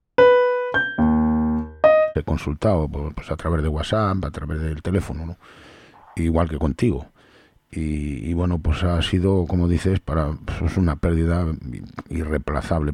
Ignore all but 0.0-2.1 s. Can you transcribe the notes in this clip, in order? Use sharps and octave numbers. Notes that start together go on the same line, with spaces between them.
B4
G6
D#2
D#5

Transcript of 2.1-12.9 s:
he consultado, pues a través de WhatsApp, a través del teléfono, ¿no? Igual que contigo. Y, bueno, pues ha sido, como dices, para pues una pérdida irreemplazable,